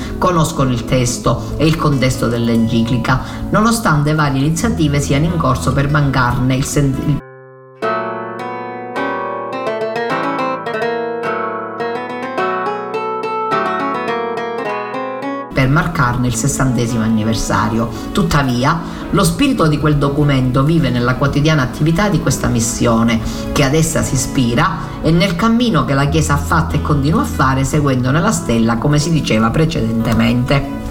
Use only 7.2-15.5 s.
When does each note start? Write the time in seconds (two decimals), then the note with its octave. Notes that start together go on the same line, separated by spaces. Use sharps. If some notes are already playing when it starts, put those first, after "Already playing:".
Already playing: C3
7.82 A#2 F#3 A3
8.39 B3
8.96 A#2 G3 C#4
9.53 C4
9.67 A3
9.81 A3
9.96 A#3
10.10 A2 E3 G3 C4
10.23 C#4
10.38 C4
10.66 A#3
10.74 A3
10.82 A#3
11.23 A2 F#3 A3
11.80 A#3
11.95 B3
12.09 B3
12.23 C4
12.38 B2 F#3 A3 F#4
12.66 G#4
12.94 A4
13.23 A4
13.51 A2 F#3 A3 G4
13.66 F#4
13.80 C#4
13.94 B3
14.08 A#3
14.37 A#3
14.58 C4
14.65 B2 G#3 B3
14.94 C4
15.22 C#4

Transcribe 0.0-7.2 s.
conoscono il testo e il contesto dell'enciclica, nonostante varie iniziative siano in corso per, il,